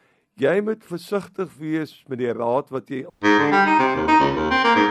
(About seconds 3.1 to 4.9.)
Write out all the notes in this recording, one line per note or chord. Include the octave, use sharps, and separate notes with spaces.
G#2
D3
G3
D#4
C3
D#2
D#4
C#2
D#2
C4
A#3
G#2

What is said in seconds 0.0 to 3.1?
Jy moet versigtig wees met die raad wat jy